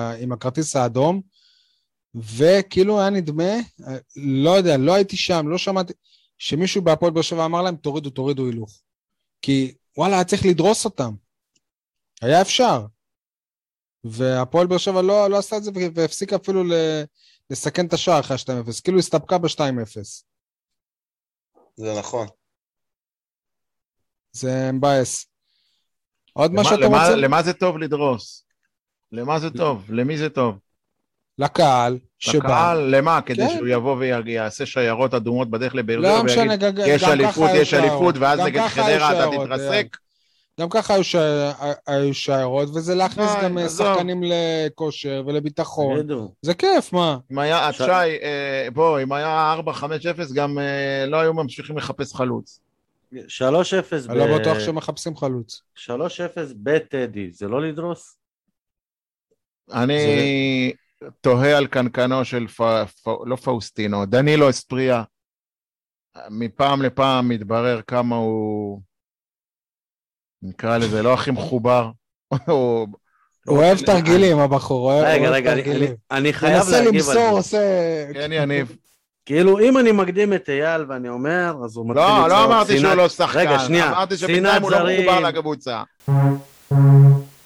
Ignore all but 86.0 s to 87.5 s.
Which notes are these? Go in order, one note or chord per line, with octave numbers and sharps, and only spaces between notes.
C#3
C#3